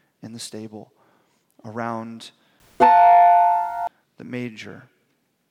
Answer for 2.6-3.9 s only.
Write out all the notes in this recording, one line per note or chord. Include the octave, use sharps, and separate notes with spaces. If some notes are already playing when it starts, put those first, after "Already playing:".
F5 F#5 A5 A#5